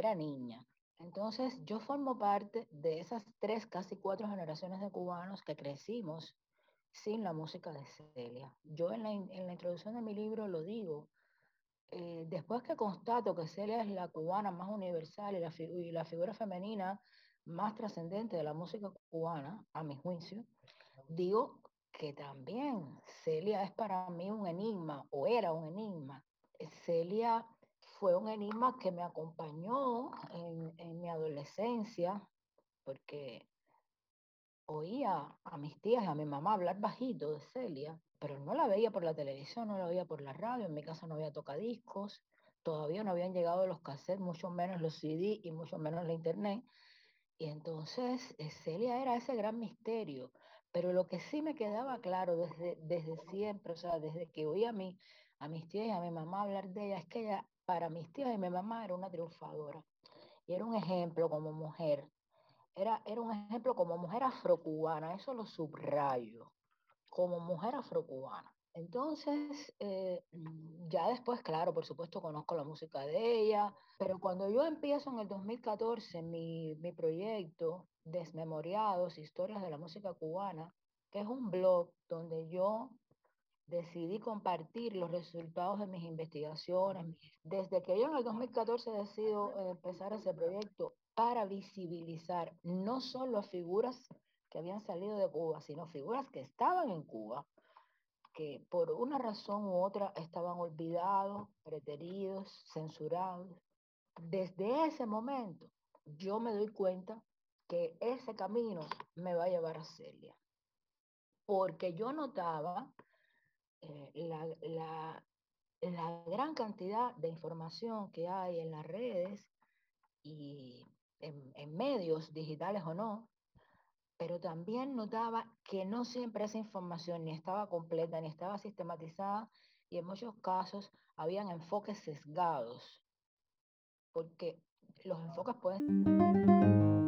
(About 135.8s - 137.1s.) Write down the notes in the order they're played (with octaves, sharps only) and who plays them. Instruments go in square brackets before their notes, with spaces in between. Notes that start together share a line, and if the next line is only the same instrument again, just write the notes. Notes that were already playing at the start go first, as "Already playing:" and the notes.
Already playing: [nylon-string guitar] D4
G3
G3 D#4
G3 F4
G4
G3 F4
G#2 D#4
D#3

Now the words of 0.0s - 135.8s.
era niña. Entonces, yo formo parte de esas tres, casi cuatro generaciones de cubanos que crecimos sin la música de Celia. Yo en la, en la introducción de mi libro lo digo, eh, después que constato que Celia es la cubana más universal y la, figura femenina más trascendente de la música cubana, a mi juicio, digo que también Celia es para mí un enigma, o era un enigma. Celia fue un enigma que me acompañó en, en mi adolescencia, porque oía a mis tías y a mi mamá hablar bajito de Celia, pero no la veía por la televisión, no la veía por la radio, en mi casa no había tocadiscos, todavía no habían llegado los cassettes, mucho menos los CD y mucho menos la internet. Y entonces eh, Celia era ese gran misterio, pero lo que sí me quedaba claro desde, desde siempre, o sea, desde que oía a, mí, a mis tías y a mi mamá hablar de ella, es que ella, para mis tías y mi mamá, era una triunfadora. Y era un ejemplo como mujer. Era, era un ejemplo como mujer afrocubana, eso lo subrayo, como mujer afrocubana. Entonces, eh, mm, ya después, claro, por supuesto, conozco la música de ella, pero cuando yo empiezo en el 2014 mi, mi proyecto Desmemoriados, Historias de la Música Cubana, que es un blog donde yo decidí compartir los resultados de mis investigaciones. Desde que yo en el 2014 decido empezar ese proyecto para visibilizar no solo figuras que habían salido de Cuba, sino figuras que estaban en Cuba, que por una razón u otra estaban olvidados, preteridos, censurados. Desde ese momento yo me doy cuenta que ese camino me va a llevar a Celia, porque yo notaba eh, la, la, la gran cantidad de información que hay en las redes y en, medios digitales o no, pero también notaba que no siempre esa información ni estaba completa ni estaba sistematizada y en muchos casos habían enfoques sesgados, porque los enfoques pueden